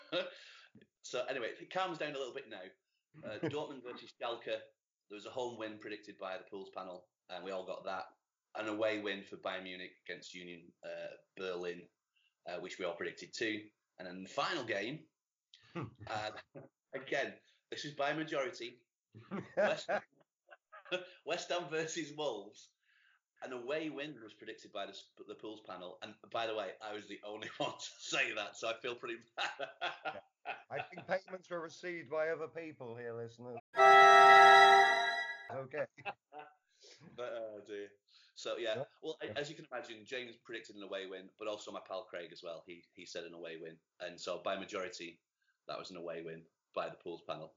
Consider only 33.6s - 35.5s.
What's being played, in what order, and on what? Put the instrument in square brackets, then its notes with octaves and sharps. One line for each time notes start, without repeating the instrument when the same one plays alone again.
[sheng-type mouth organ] G4 [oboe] E5 [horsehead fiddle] F5 A#5 [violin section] G#6 B6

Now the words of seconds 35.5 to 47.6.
Okay. but oh dear. So yeah, Yeah. well, a- as you can imagine, James predicted an away win, but also my pal Craig as well. He he said an away win, and so by majority, that was an away win by the pools panel.